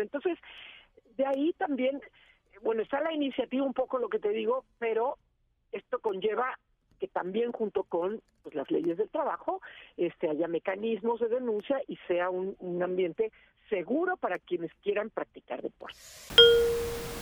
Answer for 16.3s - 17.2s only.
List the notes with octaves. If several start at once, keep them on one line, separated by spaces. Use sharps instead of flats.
A#4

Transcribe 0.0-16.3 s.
Entonces, de ahí también, bueno, está la iniciativa un poco lo que te digo, pero esto conlleva que también junto con pues, las leyes del trabajo este haya mecanismos de denuncia y sea un, un ambiente seguro para quienes quieran practicar deporte.